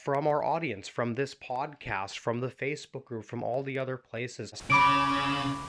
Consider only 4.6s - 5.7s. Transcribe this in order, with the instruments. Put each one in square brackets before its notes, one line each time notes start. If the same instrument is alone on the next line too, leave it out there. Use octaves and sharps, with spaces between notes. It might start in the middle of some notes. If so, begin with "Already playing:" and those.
[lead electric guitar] C#3 [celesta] B5 D6 D7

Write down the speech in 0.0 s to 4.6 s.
from our audience, from this podcast, from the Facebook group, from all the other places.